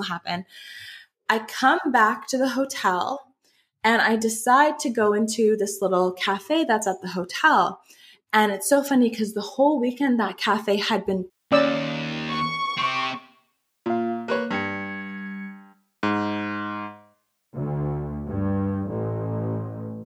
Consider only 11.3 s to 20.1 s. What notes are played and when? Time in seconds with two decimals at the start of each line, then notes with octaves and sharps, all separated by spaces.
11.52 D#2 C#4 D5 E6
12.31 C#6
12.77 C4 G4
13.86 A#2 F4 F5
14.28 A#3 B4 C#5 F#6
14.51 G2 G3 G#6 C#7
16.03 G#2
17.54 D2
18.26 G2
18.88 A1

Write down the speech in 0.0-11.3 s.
happen. I come back to the hotel and I decide to go into this little cafe that's at the hotel. And it's so funny because the whole weekend that cafe had been